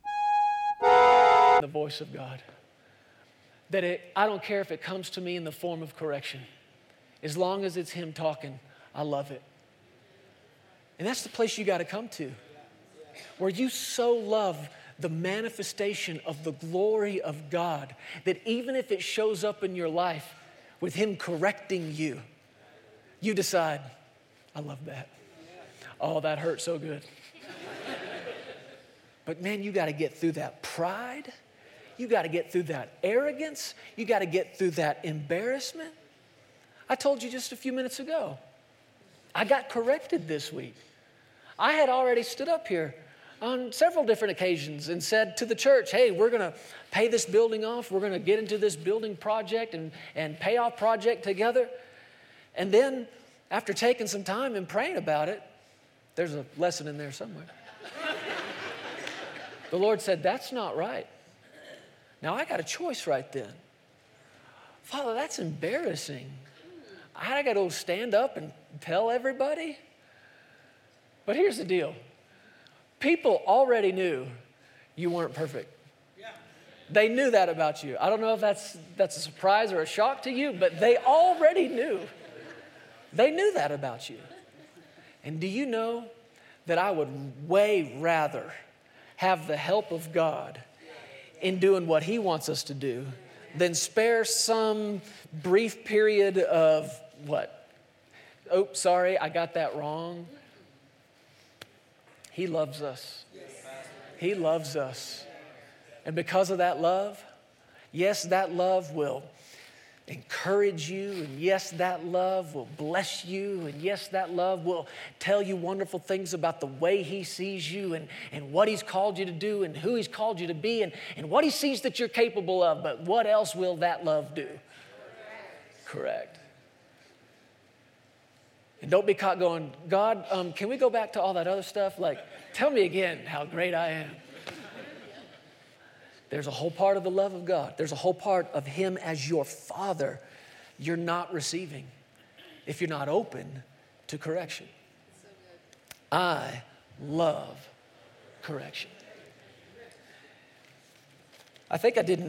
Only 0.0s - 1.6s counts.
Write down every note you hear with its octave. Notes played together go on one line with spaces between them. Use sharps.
G#5
G#4 A4 B4 F5 F#5 A#5